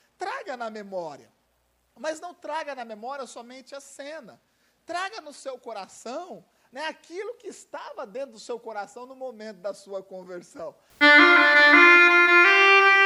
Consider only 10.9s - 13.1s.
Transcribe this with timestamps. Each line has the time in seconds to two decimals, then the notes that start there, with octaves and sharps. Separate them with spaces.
11.02 D4
11.20 F4
11.37 D4
11.55 D4
11.74 F4
12.10 F4
12.28 F4
12.45 G4
12.81 G4